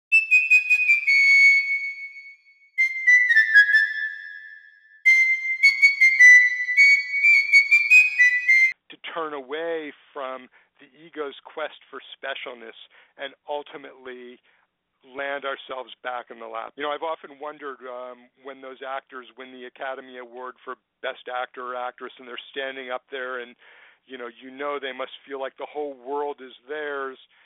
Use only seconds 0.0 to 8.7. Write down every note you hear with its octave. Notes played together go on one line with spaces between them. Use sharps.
E7
D#7
D#7
D#7
D7
C#7
C7
B6
A#6
A6
G#6
A6
C7
C#7
C#7
C7
B6
C#7
D7
C#7
C#7
D7
D#7
B6
C7